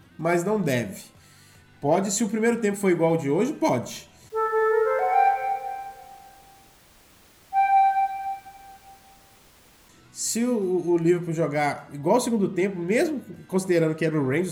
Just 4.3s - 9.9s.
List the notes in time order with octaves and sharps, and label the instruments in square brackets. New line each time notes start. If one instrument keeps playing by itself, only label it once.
[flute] A4
A4
A#4
C5
F#5
G5
G5
G5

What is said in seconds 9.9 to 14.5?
Se o, o Liverpool jogar igual ao segundo tempo, mesmo considerando que era o Rangers